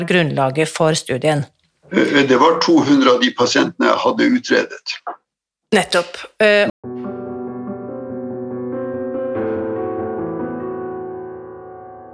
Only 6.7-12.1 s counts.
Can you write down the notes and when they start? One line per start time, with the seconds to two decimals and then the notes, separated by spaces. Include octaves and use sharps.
6.84 B2
7.04 G3
7.26 B2
7.47 B2
7.67 G3
7.88 C4
8.09 B2
8.30 B2
8.51 B2
8.72 C4
8.93 B2
9.14 C4
9.35 A2
9.55 A2
9.76 F#4
9.98 A2
10.18 E3
10.39 B3
10.60 F#4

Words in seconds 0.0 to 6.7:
vært grunnlaget for studien. Eh, det var 200 av de pasientene jeg hadde utredet. Nettopp. Eh,